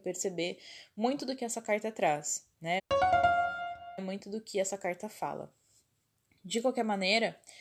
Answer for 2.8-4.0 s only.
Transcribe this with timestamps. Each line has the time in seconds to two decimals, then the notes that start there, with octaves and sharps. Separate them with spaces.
2.91 C#5
3.02 F#5
3.13 F5
3.23 F5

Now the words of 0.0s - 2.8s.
perceber muito do que essa carta traz né?